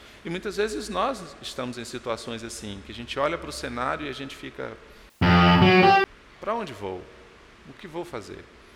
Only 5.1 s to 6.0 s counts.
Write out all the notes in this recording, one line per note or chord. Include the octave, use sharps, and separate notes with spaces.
F2
F#3
G4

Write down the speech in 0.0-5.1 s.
E muitas vezes nós estamos em situações assim, que a gente olha para o cenário e a gente fica: